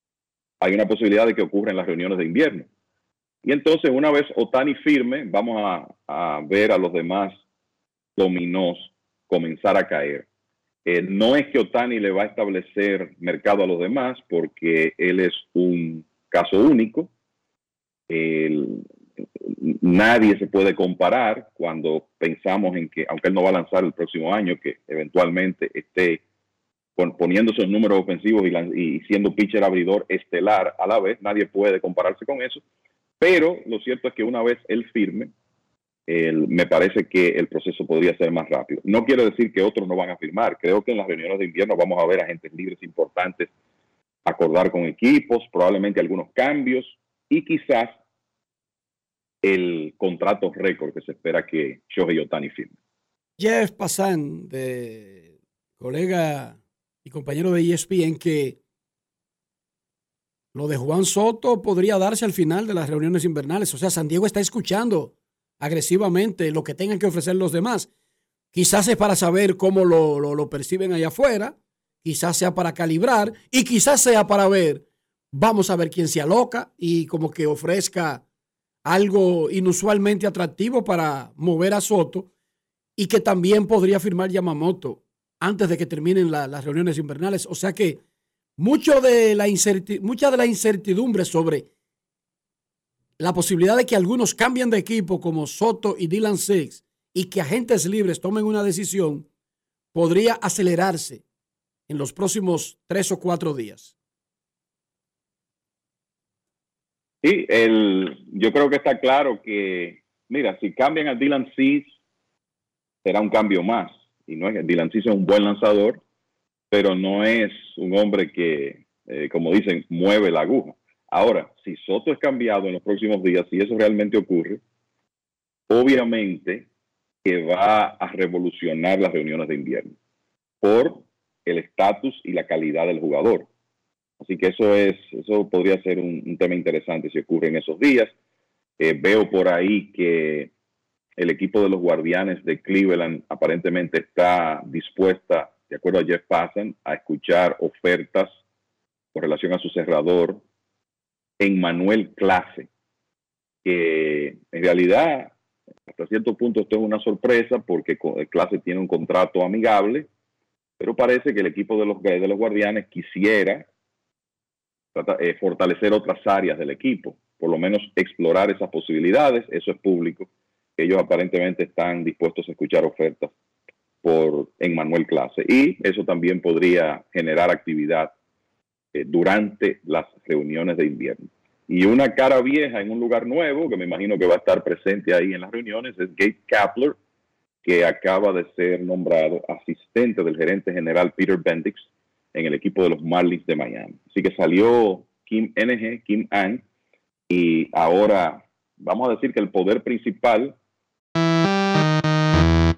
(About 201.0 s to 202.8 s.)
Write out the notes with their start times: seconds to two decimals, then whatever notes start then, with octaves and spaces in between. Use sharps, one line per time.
201.15 E3
201.44 G3
201.75 D#3
202.04 D#3
202.33 E2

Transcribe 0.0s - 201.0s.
hay una posibilidad de que ocurra en las reuniones de invierno. Y entonces, una vez Otani firme, vamos a, ver a los demás dominós comenzar a caer. Eh, no es que Otani le va a establecer mercado a los demás, porque él es un caso único. Nadie se puede comparar cuando pensamos en que, aunque él no va a lanzar el próximo año, que eventualmente esté poniendo esos números ofensivos y, siendo pitcher abridor estelar a la vez, nadie puede compararse con eso. Pero lo cierto es que una vez él firme, me parece que el proceso podría ser más rápido. No quiero decir que otros no van a firmar. Creo que en las reuniones de invierno vamos a ver agentes libres importantes acordar con equipos, probablemente algunos cambios y quizás el contrato récord que se espera que Shohei Otani firme. Jeff Passan, de colega y compañero de ESPN, que lo de Juan Soto podría darse al final de las reuniones invernales. O sea, San Diego está escuchando agresivamente lo que tengan que ofrecer los demás. Quizás es para saber cómo lo, lo perciben allá afuera, quizás sea para calibrar y quizás sea para ver, vamos a ver quién se aloca y como que ofrezca algo inusualmente atractivo para mover a Soto y que también podría firmar Yamamoto antes de que terminen las reuniones invernales. O sea que mucho de la mucha de la incertidumbre sobre la posibilidad de que algunos cambien de equipo como Soto y Dylan Six y que agentes libres tomen una decisión podría acelerarse en los próximos tres o cuatro días. Sí, el, yo creo que está claro que, mira, si cambian a Dylan Cease, será un cambio más. Y no es Dylan Cease es un buen lanzador, pero no es un hombre que, eh, como dicen, mueve la aguja. Ahora, si Soto es cambiado en los próximos días, si eso realmente ocurre, obviamente que va a revolucionar las reuniones de invierno por el estatus y la calidad del jugador. Así que eso es, eso podría ser un, tema interesante si ocurre en esos días. Eh, veo por ahí que el equipo de los guardianes de Cleveland aparentemente está dispuesta, de acuerdo a Jeff Passan, a escuchar ofertas con relación a su cerrador en Manuel Clase, que en realidad hasta cierto punto esto es una sorpresa porque Clase tiene un contrato amigable, pero parece que el equipo de los, de los guardianes quisiera eh, fortalecer otras áreas del equipo, por lo menos explorar esas posibilidades, eso es público. Ellos aparentemente están dispuestos a escuchar ofertas por en Manuel Clase y eso también podría generar actividad eh, durante las reuniones de invierno. Y una cara vieja en un lugar nuevo, que me imagino que va a estar presente ahí en las reuniones, es Gabe Kapler, que acaba de ser nombrado asistente del gerente general Peter Bendix en el equipo de los Marlins de Miami. Así que salió Kim NG, Kim An, y ahora vamos a decir que el poder principal